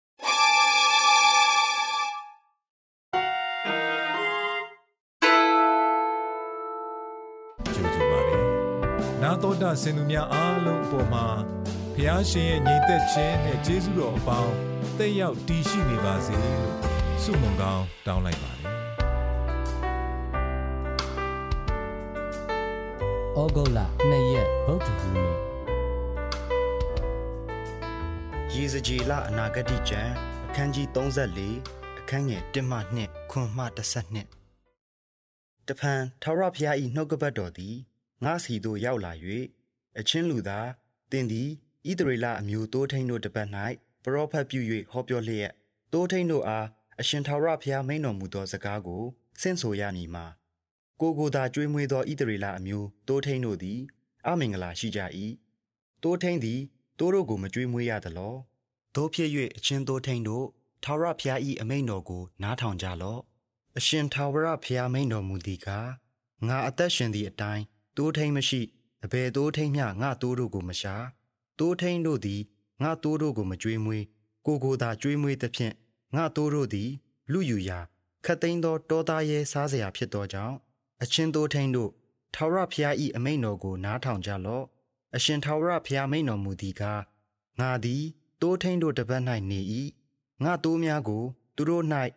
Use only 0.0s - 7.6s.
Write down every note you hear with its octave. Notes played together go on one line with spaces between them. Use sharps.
G#5 A5 D6
F#4 F5 F#5 A#5 F#6
E3 D#4 A#4
G#4 C6
E4 F4 A4 B4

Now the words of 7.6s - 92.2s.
ကြိုဆိုပါတယ်။နာတော်တာစင်သူများအားလုံးအပေါ်မှာဖျားရှင်ရဲ့ညီသက်ခြင်းနဲ့ကျေးဇူးတော်အပေါင်းတက်ရောက်တည်ရှိနေပါစေလို့ဆုမွန်ကောင်းတောင်းလိုက်ပါတယ်။ဩဂုတ်လ 2ရက်ဗုဒ္ဓဟူးနေ့ ရေစကြည်လအနာဂတိကျမ်း အခန်းကြီး34အခန်းငယ်1မှ2 ခွန်မှ 12တဖန်ထာဝရဘုရား၏နှုတ်ကပတ်တော်သည် ငါစီသို့ရောက်လာ၍အချင်းလူသားတင်သည်ဣသရေလအမျိုးတိုးထိန်တို့တပတ်၌ပရောဖက်ပြု၍ဟောပြောလျက်တိုးထိန်တို့အားအရှင်ထာဝရဘုရားမိန်တော်မူသောစကားကိုဆင့်ဆိုရမည်မှာကိုကိုသာကြွေးမွေးသောဣသရေလအမျိုးတိုးထိန်တို့သည်အမင်္ဂလာရှိကြ၏တိုးထိန်သည်တိုးတို့ကိုမကြွေးမွေးရသလောတို့ဖြစ်၍အချင်းတိုးထိန်တို့ထာဝရဘုရား၏အမိန်တော်ကိုနားထောင်ကြလော့အရှင်ထာဝရဖျားမိန်တော်မူသည်ကားငါအသက်ရှင်သည့်အတိုင်းသိုးထိန်မရှိအဘယ်သိုးထိန်မျှငါသိုးတို့ကိုမရှာသိုးထိန်တို့သည်ငါသိုးတို့ကိုမကြွေးမွေးကိုကိုသာကြွေးမွေးသဖြင့်ငါသိုးတို့သည်လူယူရာခတ်သိမ်းသောတောသားရဲစားစရာဖြစ်သောကြောင့်အချင်းသိုးထိန်တို့ထာဝရဖျား၏အမိန်တော်ကိုနားထောင်ကြလော့အရှင်ထာဝရဖျားမိန်တော်မူသည်ကားငါသည်သိုးထိန်တို့တပတ်၌နေ၏ငါသိုးများကိုသူတို့၌